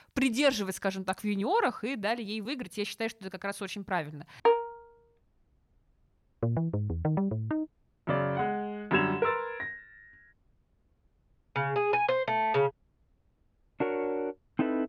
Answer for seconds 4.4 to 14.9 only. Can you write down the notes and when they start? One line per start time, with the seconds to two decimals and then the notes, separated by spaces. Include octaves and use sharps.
4.45 A#4
6.43 A#2
6.57 E3
6.74 G#2
6.90 E2
7.05 D#3
7.17 G3
7.31 A2
7.51 D#4
8.07 F#2 C#3 D5
8.37 G#3 F#5
8.91 F#2 D3 G3 G#6 E7 F7
9.22 A#4 B4 C6 E6 A6
9.60 A#6
11.56 C#3
11.76 G#4
11.93 G#5
12.08 C5
12.28 A3
12.54 C#3
13.80 D4 F#4 A#4 C#5
14.59 C4 D#4 E4 A4 B4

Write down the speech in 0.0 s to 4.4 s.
придерживать, скажем так, в юниорах, и дали ей выиграть. Я считаю, что это как раз очень правильно.